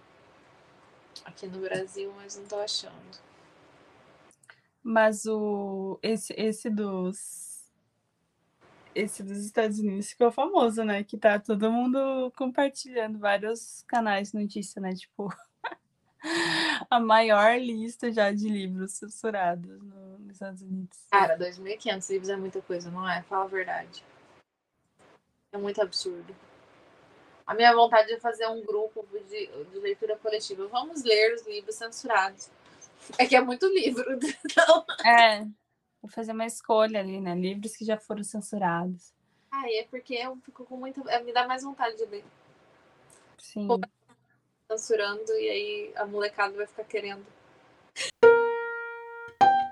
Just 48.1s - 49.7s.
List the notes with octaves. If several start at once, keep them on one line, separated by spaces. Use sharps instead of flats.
A#4
G5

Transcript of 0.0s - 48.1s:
aqui no Brasil, mas não tô achando. Mas o esse, esse dos esse dos Estados Unidos ficou famoso, né? Que tá todo mundo compartilhando vários canais de notícia, né? Tipo, a maior lista já de livros censurados no, nos Estados Unidos. Cara, 2.500 livros é muita coisa, não é? Fala a verdade. É muito absurdo. A minha vontade é fazer um grupo de, de leitura coletiva. Vamos ler os livros censurados. É que é muito livro. Então... É, vou fazer uma escolha ali, né? Livros que já foram censurados. Ah, é porque eu fico com muita. É, me dá mais vontade de ler. Sim. Censurando e aí a molecada vai ficar querendo.